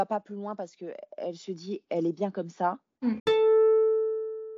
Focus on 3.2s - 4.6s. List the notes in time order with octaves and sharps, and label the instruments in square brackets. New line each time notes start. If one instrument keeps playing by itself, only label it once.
[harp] A4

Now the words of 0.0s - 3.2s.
pas plus loin parce que elle se dit, elle est bien comme ça Mm.